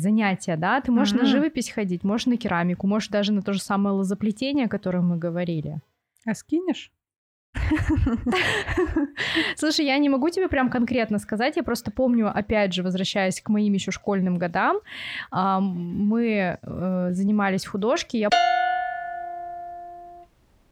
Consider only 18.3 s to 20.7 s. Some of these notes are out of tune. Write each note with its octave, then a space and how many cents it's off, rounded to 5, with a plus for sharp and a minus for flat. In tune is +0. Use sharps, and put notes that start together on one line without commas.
F4 +0 F#5 -25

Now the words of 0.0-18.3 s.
занятия, да, ты можешь угу. на живопись ходить, можешь на керамику, можешь даже на то же самое лозоплетение, о котором мы говорили. А скинешь? Слушай, я не могу тебе прям конкретно сказать, я просто помню, опять же, возвращаясь к моим еще школьным годам, мы э, занимались в художке, я